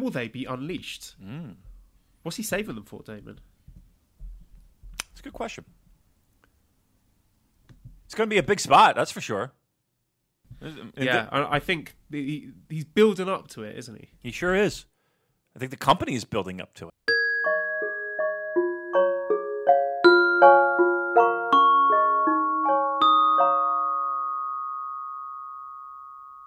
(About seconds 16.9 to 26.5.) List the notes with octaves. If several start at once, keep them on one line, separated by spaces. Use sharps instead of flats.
A#4 G#6
D#5 C#6
G#4
D#5 C#6
F4
C#5 A#5 C#6
G#4
C#5 F5
F4 F6
C#5 F5 G#5 C#6
F4
A#4 F5 A#5 C#6
C#4 C#6
G#4 D#5
D#4
C#5 G#5 C#6
D#4 D#6
C#5 F5 A#5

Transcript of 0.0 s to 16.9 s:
will they be unleashed? What's he saving them for, Damon? It's a good question. It's going to be a big spot, that's for sure. Yeah, I, I think he, he's building up to it, isn't he? He sure is. I think the company is building up to